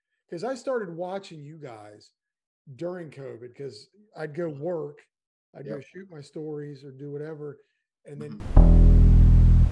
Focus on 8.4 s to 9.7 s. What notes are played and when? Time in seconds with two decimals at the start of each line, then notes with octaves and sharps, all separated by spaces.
8.56 E1